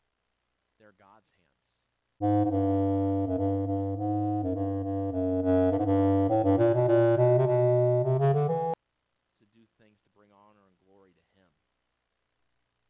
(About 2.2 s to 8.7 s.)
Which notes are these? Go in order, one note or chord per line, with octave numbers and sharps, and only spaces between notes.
G#2
G#2
G2
F#2
G2
G2
G#2
F#2
G2
G2
F#2
F#2
G2
G#2
G2
A2
G2
A#2
B2
A#2
B2
C3
B2
C3
C#3
D3
E3